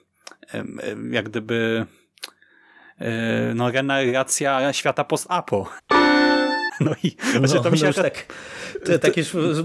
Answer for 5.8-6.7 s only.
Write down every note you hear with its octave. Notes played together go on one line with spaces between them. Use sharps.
C4 D4 F4 G#4 F#5 A5